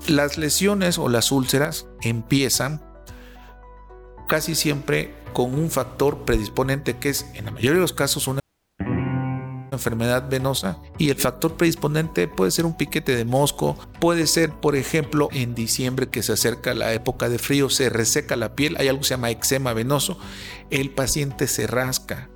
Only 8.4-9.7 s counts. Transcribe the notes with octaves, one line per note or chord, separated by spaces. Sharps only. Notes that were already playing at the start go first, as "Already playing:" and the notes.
G2
B2
F2
C3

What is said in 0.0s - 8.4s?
Las lesiones o las úlceras empiezan casi siempre con un factor predisponente que es en la mayoría de los casos una